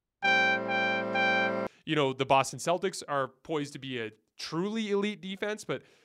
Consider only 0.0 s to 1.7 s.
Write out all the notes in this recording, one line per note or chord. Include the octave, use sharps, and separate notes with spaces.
A2 G3 C4 G5
G5
G5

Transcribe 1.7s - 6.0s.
You know, the Boston Celtics are poised to be a truly elite defense, but